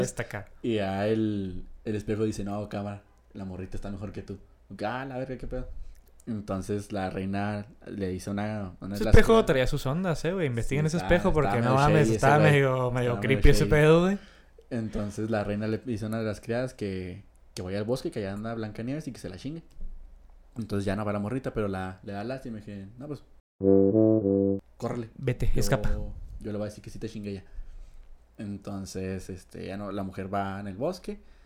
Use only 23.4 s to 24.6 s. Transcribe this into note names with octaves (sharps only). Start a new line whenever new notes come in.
G2
A2
G2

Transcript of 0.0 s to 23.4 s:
destacar. Y ya el, el espejo dice, no, cámara, la morrita está mejor que tú. Ah, la verga, qué pedo. Entonces la reina le dice una... una Ese espejo traía sus ondas, eh, güey. Investiguen Sí, ese está- espejo porque no mames, estaba medio, medio Está creepy ese pedo, güey. Entonces la reina le dice a una de las criadas que, que vaya al bosque, que allá anda Blancanieves y que se la chingue. Entonces ya no va la morrita, pero la, le da lástima y dije, no, pues,